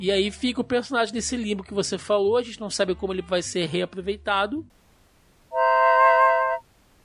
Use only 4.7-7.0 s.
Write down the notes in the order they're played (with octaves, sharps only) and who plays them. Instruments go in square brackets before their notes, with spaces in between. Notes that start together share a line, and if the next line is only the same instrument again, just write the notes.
[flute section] C5 E5 A#5